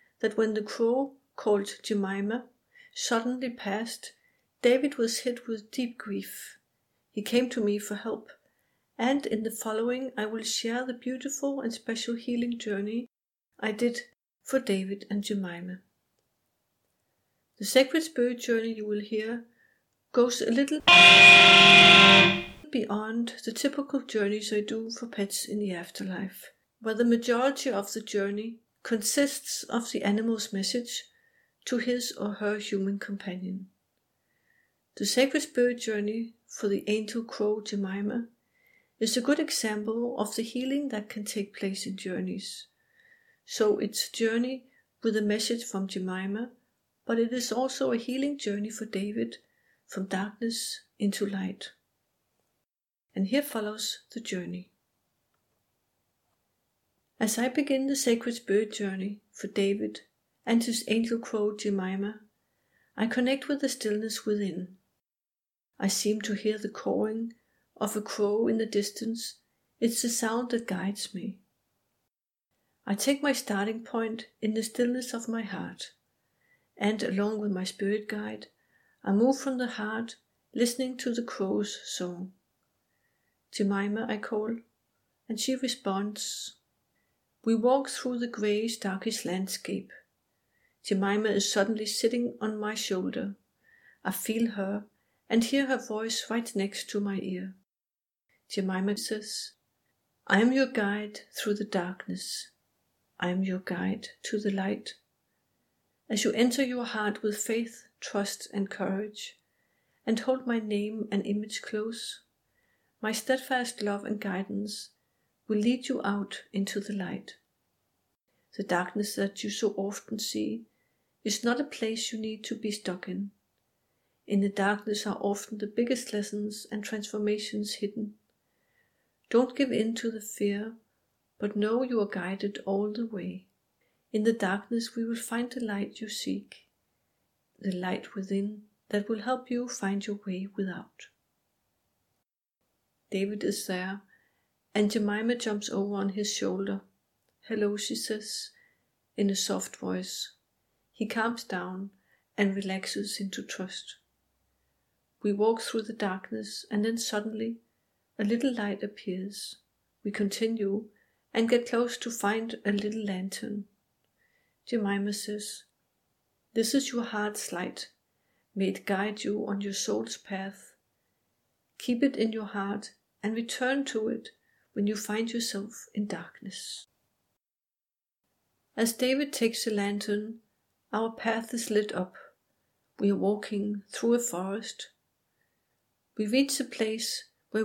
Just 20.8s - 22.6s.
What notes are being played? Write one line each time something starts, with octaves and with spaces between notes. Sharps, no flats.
G3 F4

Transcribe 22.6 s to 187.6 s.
beyond the typical journeys I do for pets in the afterlife, where the majority of the journey consists of the animal's message to his or her human companion. The sacred spirit journey for the angel crow Jemima is a good example of the healing that can take place in journeys. So it's a journey with a message from Jemima, but it is also a healing journey for David from darkness into light. And here follows the journey. As I begin the sacred spirit journey for David and his angel crow Jemima, I connect with the stillness within. I seem to hear the cawing of a crow in the distance, it's the sound that guides me. I take my starting point in the stillness of my heart, and along with my spirit guide, I move from the heart, listening to the crow's song. Jemima, I call, and she responds. We walk through the grey, darkish landscape. Jemima is suddenly sitting on my shoulder. I feel her and hear her voice right next to my ear. Jemima says, I am your guide through the darkness. I am your guide to the light. As you enter your heart with faith, trust, and courage, and hold my name and image close, my steadfast love and guidance will lead you out into the light. The darkness that you so often see is not a place you need to be stuck in. In the darkness are often the biggest lessons and transformations hidden. Don't give in to the fear, but know you are guided all the way. In the darkness, we will find the light you seek, the light within that will help you find your way without. David is there, and Jemima jumps over on his shoulder. Hello, she says, in a soft voice. He calms down and relaxes into trust. We walk through the darkness, and then suddenly a little light appears. We continue and get close to find a little lantern. Jemima says, This is your heart's light. May it guide you on your soul's path. Keep it in your heart and return to it when you find yourself in darkness. As David takes the lantern, our path is lit up. We are walking through a forest. We reach a place where